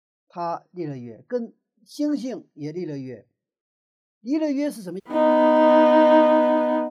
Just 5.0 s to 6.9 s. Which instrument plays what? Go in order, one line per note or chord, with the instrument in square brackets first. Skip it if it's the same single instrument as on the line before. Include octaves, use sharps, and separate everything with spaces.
[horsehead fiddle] B3 D#4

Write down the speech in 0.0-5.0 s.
他立了约，跟星星也立了约。立了约是什么？